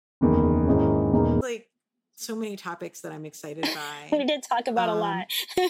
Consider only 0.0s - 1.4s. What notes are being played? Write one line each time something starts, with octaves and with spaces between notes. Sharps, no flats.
F#1 E2 D#3
G#2 D#3 G#3 C#4 E4
E2 B2 A#3 D#4 G#4